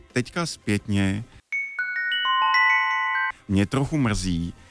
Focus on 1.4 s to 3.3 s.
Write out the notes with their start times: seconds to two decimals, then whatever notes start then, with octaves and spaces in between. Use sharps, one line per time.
1.52 C#7
1.79 F#6
1.96 A#6
2.12 F#7
2.25 C6
2.42 A5
2.54 B6
2.70 C#7
2.91 C#7
3.15 G6